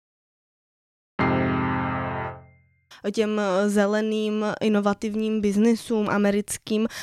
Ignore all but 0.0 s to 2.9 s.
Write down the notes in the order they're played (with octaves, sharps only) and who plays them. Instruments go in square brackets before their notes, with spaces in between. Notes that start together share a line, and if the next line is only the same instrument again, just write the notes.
[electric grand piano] F2 G#2 C3 C7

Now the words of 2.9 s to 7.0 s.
těm zeleným inovativním biznisům americkým,